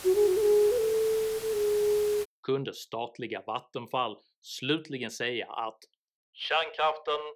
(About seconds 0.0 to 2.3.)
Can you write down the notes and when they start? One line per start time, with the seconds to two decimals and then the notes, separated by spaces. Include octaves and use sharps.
0.04 F#4
0.15 G#4
0.27 F#4
0.37 A4
0.42 G#4
0.71 B4
0.78 A4
1.42 A4
1.53 G#4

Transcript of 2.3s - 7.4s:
kunde statliga Vattenfall slutligen säga att “kärnkraften